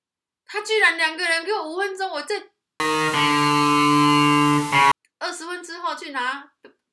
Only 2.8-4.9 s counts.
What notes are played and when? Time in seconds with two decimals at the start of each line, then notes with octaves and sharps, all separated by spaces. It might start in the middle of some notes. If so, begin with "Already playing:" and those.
Already playing: D#3
3.14 D3
4.73 C#3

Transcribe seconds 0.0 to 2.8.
他居然两个人给我五分钟，我这